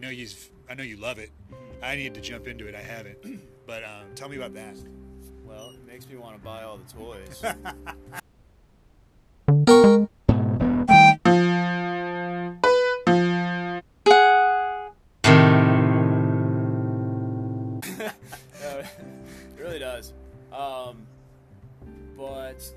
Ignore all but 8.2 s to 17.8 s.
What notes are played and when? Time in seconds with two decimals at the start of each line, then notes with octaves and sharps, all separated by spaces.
9.48 D3
9.67 B3 A#4 G5 C#6
9.84 G#3
10.28 G#2 B2
10.59 E1 G2 B3
10.89 D#3 G3 A3 G5
11.25 F3
12.64 B4
13.07 F3
14.06 G#4 F#5
15.24 A2 C3 D#3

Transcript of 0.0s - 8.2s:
know you. I know you love it. I need to jump into it. I haven't, but um, tell me about that. Well, it makes me want to buy all the toys.